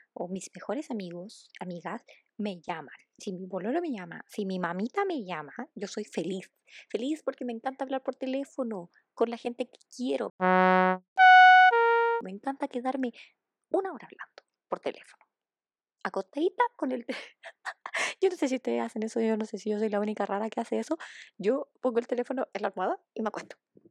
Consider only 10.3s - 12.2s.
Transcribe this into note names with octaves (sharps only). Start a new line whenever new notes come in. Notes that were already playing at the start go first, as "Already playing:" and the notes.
F#3
F#5
A#4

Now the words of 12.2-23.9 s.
Me encanta quedarme una hora hablando por teléfono. Acostadita con el... yo no sé si ustedes hacen eso, yo no sé si yo soy la única rara que hace eso. Yo pongo el teléfono en la almohada y me acuesto